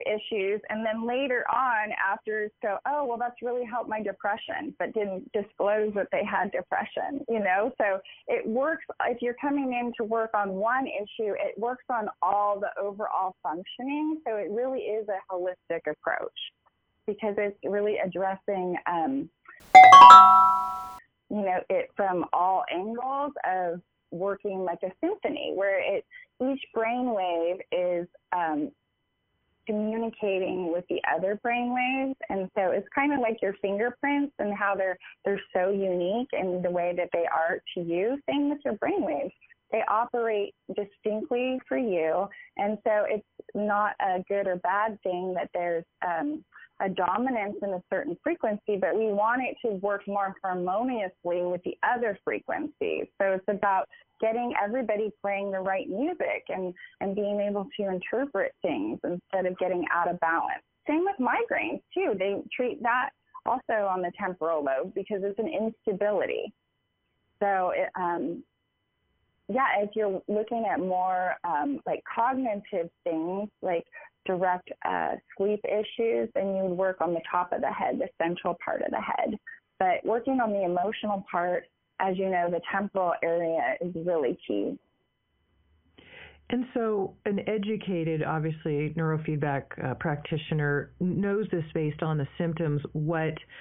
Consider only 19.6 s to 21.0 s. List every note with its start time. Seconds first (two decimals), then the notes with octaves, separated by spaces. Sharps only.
19.75 F#5
19.84 F5
19.92 C#6
20.01 B5
20.10 E6